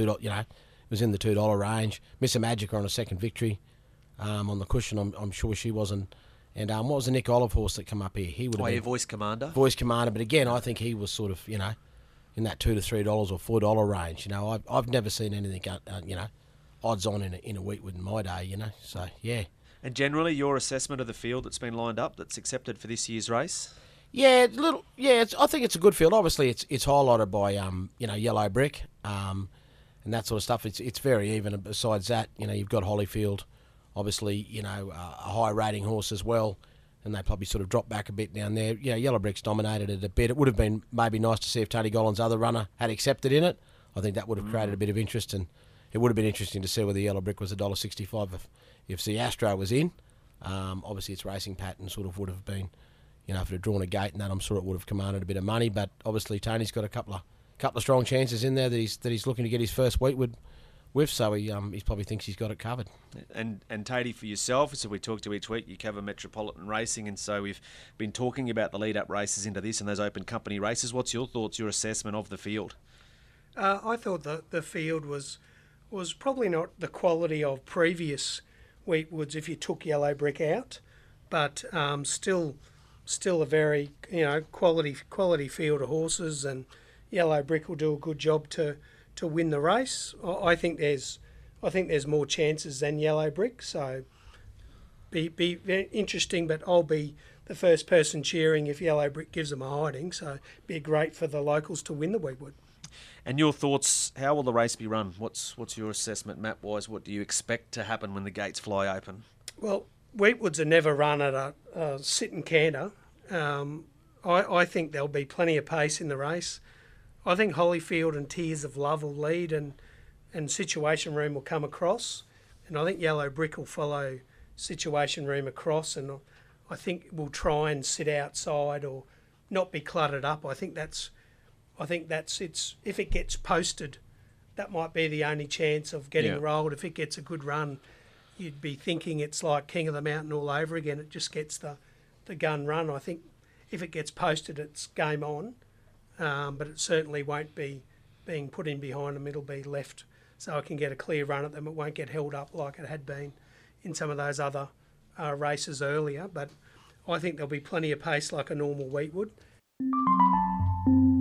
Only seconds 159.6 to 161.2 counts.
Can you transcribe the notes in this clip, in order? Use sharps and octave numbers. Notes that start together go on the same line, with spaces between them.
C4
D6
F#3 C6
B5
G1 A5
F#2
C4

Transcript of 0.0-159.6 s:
dollars. You know, it was in the two dollar range. Mr Magic on a second victory um, on the cushion. I'm, I'm sure she wasn't. And um, what was the Nick Olive horse that come up here? He would have Oh, been your voice commander. voice commander, but again, I think he was sort of you know in that two to three dollars or four dollar range. You know, I've I've never seen anything uh, uh, you know odds on in a, in a Weetwood in my day. You know, so yeah. And generally, your assessment of the field that's been lined up that's accepted for this year's race? Yeah, little. Yeah, it's, I think it's a good field. Obviously, it's it's highlighted by um, you know, yellow brick, um, and that sort of stuff. It's it's very even. And Besides that, you know, you've got Hollyfield, obviously, you know, uh, a high rating horse as well, and they probably sort of dropped back a bit down there. Yeah, yellow brick's dominated it a bit. It would have been maybe nice to see if Tony Gollan's other runner had accepted in it. I think that would have created a bit of interest, and it would have been interesting to see whether yellow brick was a dollar sixty-five if if the Astro was in. Um, obviously, its racing pattern sort of would have been you know, if it had drawn a gate and that, I'm sure it would have commanded a bit of money. But obviously, Tony's got a couple of couple of strong chances in there that he's that he's looking to get his first Weetwood with. So he um, he probably thinks he's got it covered. And and Taity, for yourself, so we talk to each week, you cover metropolitan racing, and so we've been talking about the lead up races into this and those open company races. What's your thoughts, your assessment of the field? Uh, I thought that the field was was probably not the quality of previous Weetwoods if you took Yellow Brick out, but um, still still a very you know quality quality field of horses, and Yellow Brick will do a good job to to win the race. I, I think there's I think there's more chances than Yellow Brick, so be be interesting. But I'll be the first person cheering if Yellow Brick gives them a hiding. So be great for the locals to win the Weetwood. And your thoughts? How will the race be run? What's what's your assessment, map wise? What do you expect to happen when the gates fly open? Well, Weetwoods are never run at a, a sit and canter. Um, I, I think there'll be plenty of pace in the race. I think Holyfield and Tears of Love will lead, and and Situation Room will come across, and I think Yellow Brick will follow Situation Room across, and I think we'll try and sit outside or not be cluttered up. I think that's, I think that's it's if it gets posted, that might be the only chance of getting Yeah. rolled. If it gets a good run, you'd be thinking it's like King of the Mountain all over again. It just gets the, the gun run. I think if it gets posted, it's game on, um, but it certainly won't be being put in behind them. It'll be left so I can get a clear run at them. It won't get held up like it had been in some of those other uh, races earlier. But I think there'll be plenty of pace like a normal Weetwood,